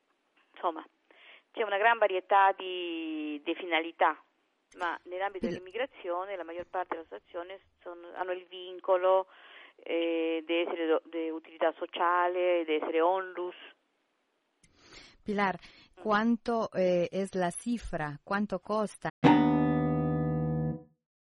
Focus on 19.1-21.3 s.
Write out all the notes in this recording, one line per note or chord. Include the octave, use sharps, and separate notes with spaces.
D#2 B3 D4 G#5 A#5